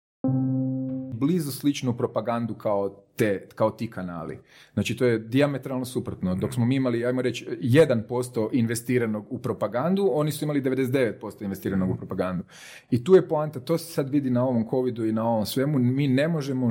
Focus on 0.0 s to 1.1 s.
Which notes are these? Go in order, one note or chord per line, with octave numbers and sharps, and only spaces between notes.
C3 C4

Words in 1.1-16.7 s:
blizu sličnu propagandu kao te, kao ti kanali. Znači, to je diametralno suprotno. Dok smo mi imali, ajmo reći, 1% investiranog u propagandu, oni su imali 99% investiranog u propagandu. I tu je poanta, to se sad vidi na ovom covidu i na ovom svemu, mi ne možemo